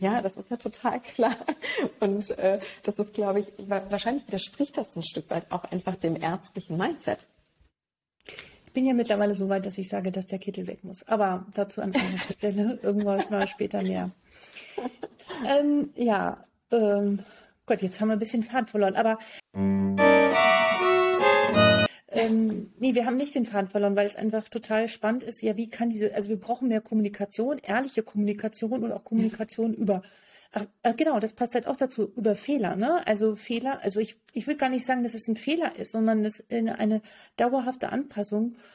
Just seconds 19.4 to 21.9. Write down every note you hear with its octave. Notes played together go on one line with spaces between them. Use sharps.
G2
C#4 D#4 A#4 D5 A5
E5 F#5 A#5 C#6 D6
F#4 E5
G#4 C5 C#5 G#5 A5
F#2 A2 D#5 D#6 F#6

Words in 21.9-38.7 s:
ähm, nee, wir haben nicht den Faden verloren, weil es einfach total spannend ist. Ja, wie kann diese, also wir brauchen mehr Kommunikation, ehrliche Kommunikation und auch Kommunikation über Ach, äh, genau, das passt halt auch dazu, über Fehler, ne? Also Fehler, also ich, ich will gar nicht sagen, dass es ein Fehler ist, sondern es ist eine, eine dauerhafte Anpassung